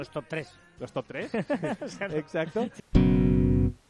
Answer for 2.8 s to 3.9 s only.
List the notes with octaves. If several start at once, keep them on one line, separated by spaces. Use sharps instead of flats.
F#1 F#2 B2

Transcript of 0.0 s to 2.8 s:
Los top 3. Los top 3. Exacto.